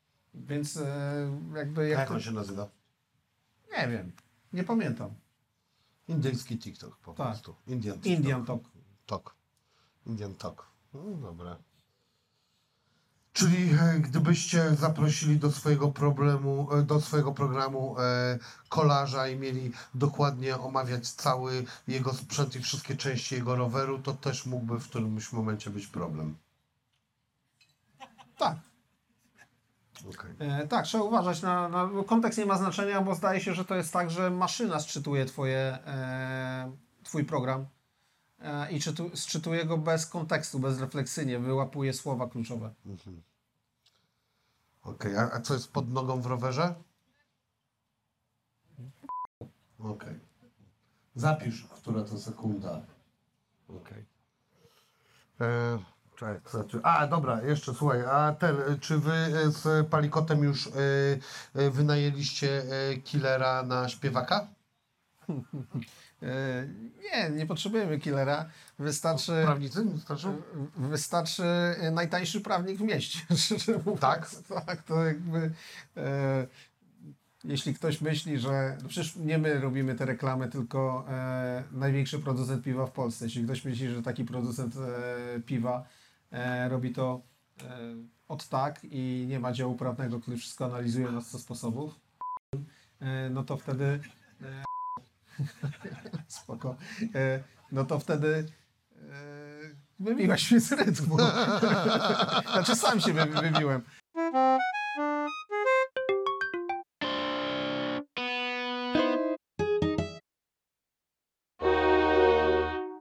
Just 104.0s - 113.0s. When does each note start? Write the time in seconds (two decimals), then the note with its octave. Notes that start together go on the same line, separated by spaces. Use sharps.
104.16 E4
104.33 C4
104.59 F#5
104.73 G#5
104.97 D4
105.26 D#6
105.51 G#4
105.65 C5
105.97 C5
106.09 G4
106.26 C#6
106.41 G6
106.54 F4
106.69 G5
107.02 D4 C5
108.18 B3
108.95 D#4 E4 C5
109.59 G#4
109.82 D#4
109.98 E5
111.62 D#2 D#4 F#4